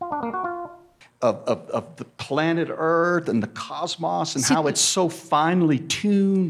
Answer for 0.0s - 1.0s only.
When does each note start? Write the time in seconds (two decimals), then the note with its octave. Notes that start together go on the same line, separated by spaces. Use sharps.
0.01 F4
0.12 D4
0.23 A#3
0.34 F#4
0.44 F4